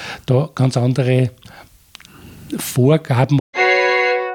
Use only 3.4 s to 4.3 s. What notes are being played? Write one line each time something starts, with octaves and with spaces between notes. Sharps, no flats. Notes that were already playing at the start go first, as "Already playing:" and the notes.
F#4 B4 C#5 C7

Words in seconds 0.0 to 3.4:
da ganz andere Vorgaben